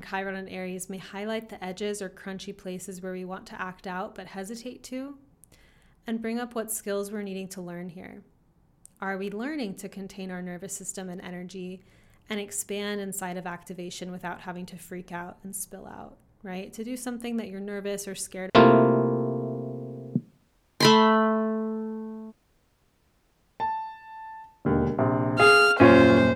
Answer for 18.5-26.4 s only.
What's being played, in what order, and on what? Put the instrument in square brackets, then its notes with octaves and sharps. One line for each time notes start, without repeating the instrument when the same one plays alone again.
[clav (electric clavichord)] C3 A3 A#3 E4 F4
[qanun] A3 B5 C6
[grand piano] A5
E1 D#2 D3
[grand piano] A#1 [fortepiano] C3
[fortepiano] G#4 [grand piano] F5 [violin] F6
[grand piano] D#1 F#2 A#2 [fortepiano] C#4 F4 C#5 [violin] C5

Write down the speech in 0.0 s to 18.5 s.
Chiron and Aries may highlight the edges or crunchy places where we want to act out but hesitate to, and bring up what skills we're needing to learn here. Are we learning to contain our nervous system and energy and expand inside of activation without having to freak out and spill out, right? To do something that you're nervous or scared